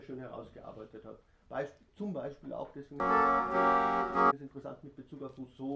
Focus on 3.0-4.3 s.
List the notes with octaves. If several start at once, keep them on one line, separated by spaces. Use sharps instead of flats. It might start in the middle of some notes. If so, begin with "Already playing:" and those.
Already playing: F#3 A#3 C#4
A4
F#3 A#3 C#4 G4
F#3 A#3 C#4 G#4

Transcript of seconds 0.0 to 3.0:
schön herausgearbeitet hat. Beisp zum Beispiel auch, deswegen